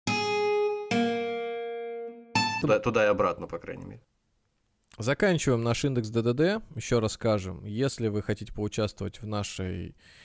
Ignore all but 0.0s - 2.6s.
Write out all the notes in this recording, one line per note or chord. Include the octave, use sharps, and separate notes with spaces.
G#4
A#3
A5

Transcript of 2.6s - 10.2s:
туда, туда и обратно, по крайней мере. Заканчиваем наш индекс ДДД. Еще раз скажем, если вы хотите поучаствовать в нашей,